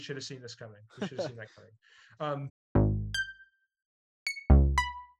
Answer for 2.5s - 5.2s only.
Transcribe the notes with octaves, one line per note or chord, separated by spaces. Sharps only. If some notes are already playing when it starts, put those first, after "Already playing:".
G#1
G6
C#7
C#2
B5